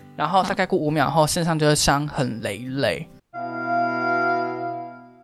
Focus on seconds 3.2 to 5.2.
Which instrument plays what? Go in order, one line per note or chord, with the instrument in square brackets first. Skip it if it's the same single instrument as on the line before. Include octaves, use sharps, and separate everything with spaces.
[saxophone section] B2 E4 F5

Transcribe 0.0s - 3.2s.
然后大概过五秒后，身上就是伤痕累累。